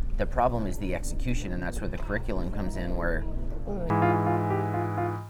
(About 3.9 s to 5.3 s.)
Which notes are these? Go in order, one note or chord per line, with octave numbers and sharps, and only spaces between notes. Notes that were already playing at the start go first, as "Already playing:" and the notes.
Already playing: G#2 E3 G#3
F4
F4
G4
F4
F4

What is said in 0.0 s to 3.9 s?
The problem is the execution, and that's where the curriculum comes in, where mm.